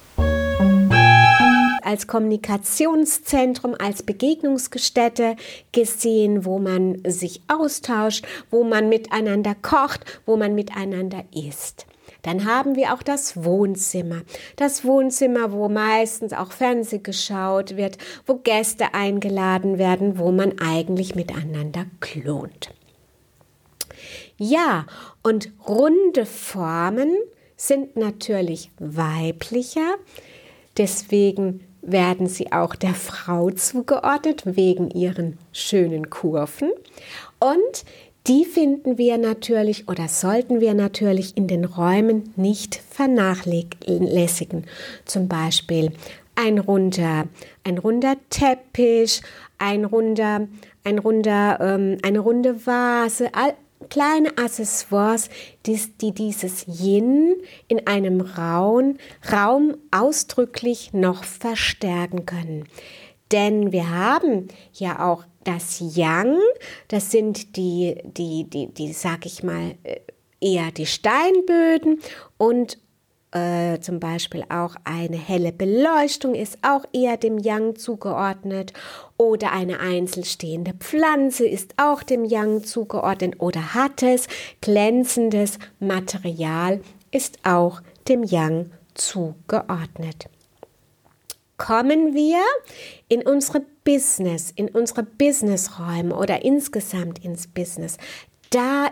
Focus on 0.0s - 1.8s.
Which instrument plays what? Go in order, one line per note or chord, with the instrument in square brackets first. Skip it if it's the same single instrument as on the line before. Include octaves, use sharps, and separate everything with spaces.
[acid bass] D#2 [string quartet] C#5
[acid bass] G3
[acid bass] A#2 [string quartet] G5 G#5 E6
[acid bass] B3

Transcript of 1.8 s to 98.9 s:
als Kommunikationszentrum, als Begegnungsgestätte gesehen, wo man sich austauscht, wo man miteinander kocht, wo man miteinander isst. Dann haben wir auch das Wohnzimmer. Das Wohnzimmer, wo meistens auch Fernseh geschaut wird, wo Gäste eingeladen werden, wo man eigentlich miteinander klont. Ja, und runde Formen sind natürlich weiblicher, deswegen werden sie auch der Frau zugeordnet wegen ihren schönen Kurven und die finden wir natürlich oder sollten wir natürlich in den Räumen nicht vernachlässigen. Zum Beispiel ein runder, ein runder Teppich, ein runder, ein runder, ähm, eine runde Vase, all, kleine Accessoires, die, die dieses Yin in einem Raum, Raum ausdrücklich noch verstärken können. Denn wir haben ja auch das Yang, das sind die, die, die, die, sag ich mal, äh, eher die Steinböden und äh, zum Beispiel auch eine helle Beleuchtung ist auch eher dem Yang zugeordnet. Oder eine einzelstehende Pflanze ist auch dem Yang zugeordnet. Oder hartes, glänzendes Material ist auch dem Yang zugeordnet. Kommen wir in unsere Business, in unsere Businessräume oder insgesamt ins Business, da